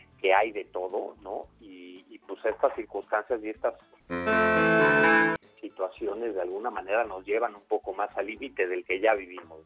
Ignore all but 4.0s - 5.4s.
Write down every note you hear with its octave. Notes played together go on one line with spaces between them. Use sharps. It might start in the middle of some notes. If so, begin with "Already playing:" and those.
F2
A3
F2
E3
D2
E3